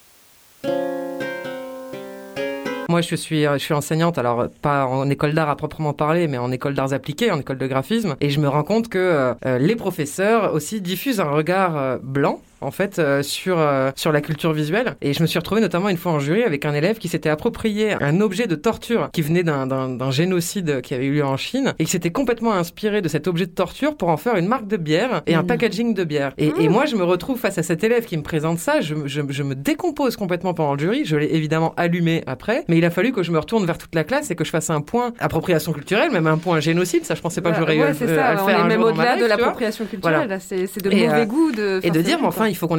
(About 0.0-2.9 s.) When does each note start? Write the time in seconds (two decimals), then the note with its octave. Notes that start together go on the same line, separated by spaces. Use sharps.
0.64 F3 C#4
1.20 A#4 C5
1.44 C4 F#5
1.93 G3
2.36 C#4 G#4 A#4
2.65 C4 B4 C5